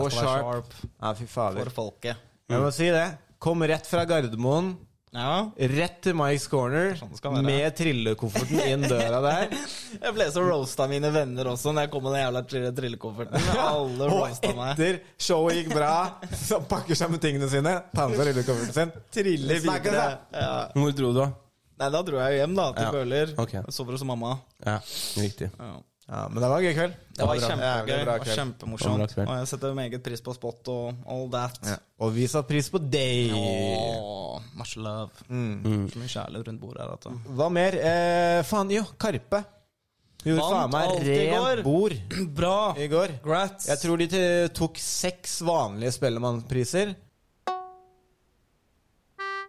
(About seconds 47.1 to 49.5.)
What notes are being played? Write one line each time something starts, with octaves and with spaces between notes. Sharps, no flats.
F#4
G4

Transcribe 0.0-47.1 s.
Jeg skal være sharp. sharp Ja, fy for folket. Jeg må si det. Kom rett fra Gardermoen. Ja. Rett til Mike's Corner Sånn med trillekofferten inn døra der. Jeg ble så roasta av mine venner også når jeg kom med den jævla trillekofferten. Alle Og roasta meg. etter showet gikk bra, så pakker sammen tingene sine, tar med seg trillekofferten sin. Triller videre. Ja. Hvor dro du, da? Nei, da dro jeg hjem, da, til Ja. Bøhler. Ok. Sover hos mamma. Ja, riktig. Ja. Ja, men det var en gøy kveld. Det var kjempegøy. Det var. Det var kjempemorsomt. Og jeg setter meget pris på spot og all that. Ja. Og vi satte pris på deg. Åh, much love. Mm. Så mye kjærlighet rundt bordet her. Vet. Hva mer? Eh, faen, jo, Karpe. Gjorde faen meg rent bord Bra! i går. Grats. Jeg tror de tok seks vanlige Spellemannpriser.